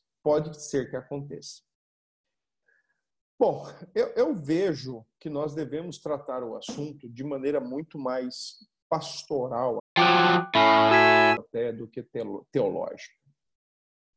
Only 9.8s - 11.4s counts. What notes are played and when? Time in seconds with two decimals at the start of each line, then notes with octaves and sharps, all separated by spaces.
9.97 F3 F#3 G5 D6 F#6
10.55 A2 C#4 E5 B5
10.91 F#4 G#5 E6 B6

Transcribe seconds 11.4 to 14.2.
até do que teológica.